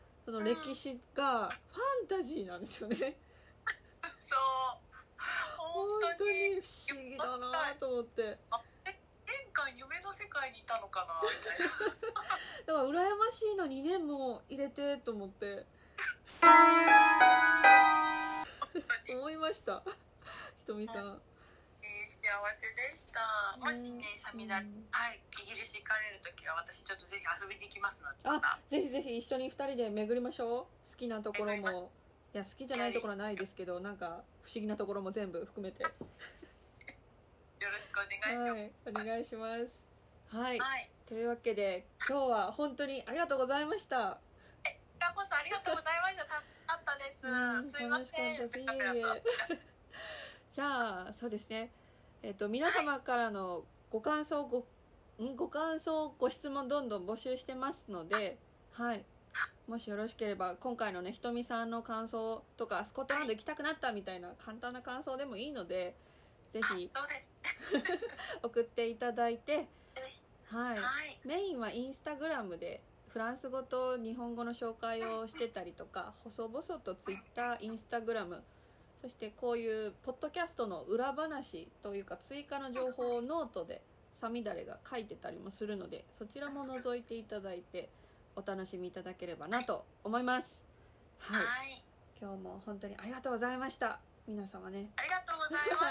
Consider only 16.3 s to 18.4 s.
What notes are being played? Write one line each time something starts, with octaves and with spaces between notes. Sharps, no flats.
D#4 E4
G#5
F#5
G5 B5 D#6